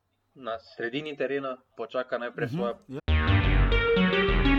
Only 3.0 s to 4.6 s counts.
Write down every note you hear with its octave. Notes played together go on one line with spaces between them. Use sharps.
D#2
G2
F#1
A#4
F#3
G4
E1
C#4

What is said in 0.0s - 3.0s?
na sredini terena, počaka najprej svoje ja.